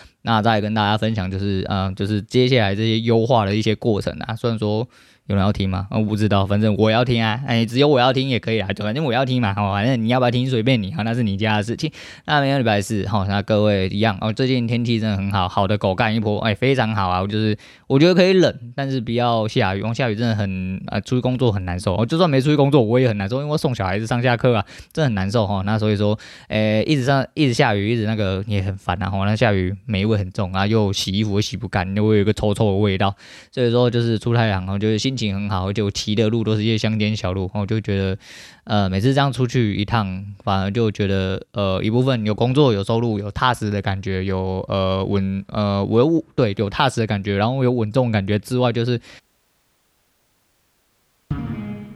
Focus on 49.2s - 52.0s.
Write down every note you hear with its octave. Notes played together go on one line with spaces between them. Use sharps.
C#3
A#3
A2
G#3